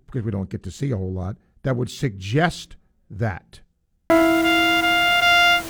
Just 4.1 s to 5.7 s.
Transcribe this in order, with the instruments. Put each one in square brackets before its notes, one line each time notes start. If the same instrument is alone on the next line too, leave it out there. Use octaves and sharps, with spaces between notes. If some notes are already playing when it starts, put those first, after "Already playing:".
Already playing: [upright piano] E4 [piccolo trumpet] F5
[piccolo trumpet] F5
F5
F5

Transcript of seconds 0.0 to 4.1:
because we don't get to see a whole lot that would suggest that.